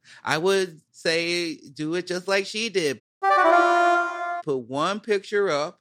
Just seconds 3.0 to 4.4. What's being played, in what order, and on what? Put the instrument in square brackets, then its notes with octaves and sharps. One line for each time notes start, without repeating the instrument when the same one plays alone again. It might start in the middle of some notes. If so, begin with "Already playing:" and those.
[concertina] G4
D5
F#4
E4
F4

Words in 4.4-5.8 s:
Put one picture up,